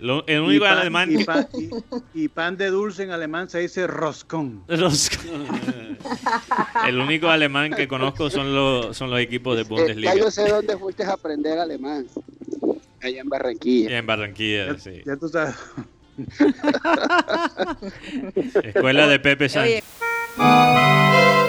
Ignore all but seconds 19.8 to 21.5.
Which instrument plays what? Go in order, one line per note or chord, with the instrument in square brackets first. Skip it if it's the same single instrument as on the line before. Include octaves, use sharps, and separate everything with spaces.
[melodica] A#4
[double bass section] D#3 A3 B3 [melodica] G#4 D6 [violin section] F#5 D#6
[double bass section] D3 G3 [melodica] E5 C6
[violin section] B4 C5 F5